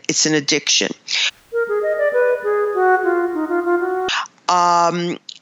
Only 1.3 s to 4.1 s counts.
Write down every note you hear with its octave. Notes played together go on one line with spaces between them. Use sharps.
A#4
G#4
D#5
D5
B4
G#4
F#4
F4
D#4
F4
F4
F#4